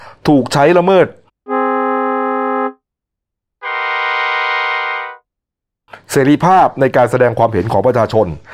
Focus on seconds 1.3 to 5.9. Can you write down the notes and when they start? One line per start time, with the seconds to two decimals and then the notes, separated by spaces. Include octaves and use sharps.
1.49 C4 G#4
3.63 G4 A#4 B4 D#5 F#5 C6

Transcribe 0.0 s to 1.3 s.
ถูกใช้ละเมิด